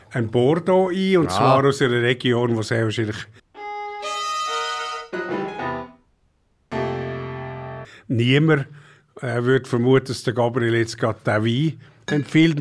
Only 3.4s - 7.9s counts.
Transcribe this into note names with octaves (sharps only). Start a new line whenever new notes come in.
G#4
D#5 E5
A#4 F#5
F3 F#3 D#5 F#6
D2 D#3 E3 G3 G#3
G#3 G#5
E2 C3 B3
C2 F2 C3 A3 A#3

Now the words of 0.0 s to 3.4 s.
ein Bordeaux ein, und Ah. zwar aus einer Region, wo sehr wahrscheinlich